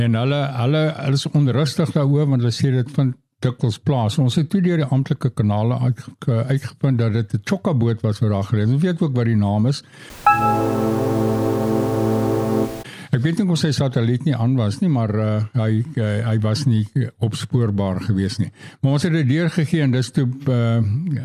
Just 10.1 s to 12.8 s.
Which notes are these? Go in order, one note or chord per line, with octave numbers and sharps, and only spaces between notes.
A2 C3 G#5 E6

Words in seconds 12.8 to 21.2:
Ek weet nie of sy satelliet nie aan was nie, maar uh, hy uh, hy was nie opspoorbaar gewees nie. Maar ons het dit deurgegee en dis toe uh,